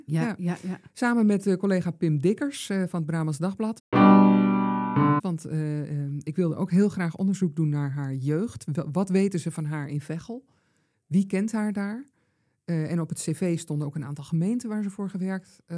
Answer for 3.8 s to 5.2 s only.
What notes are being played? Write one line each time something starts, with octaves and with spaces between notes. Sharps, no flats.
B2 G3 D4 G4
D3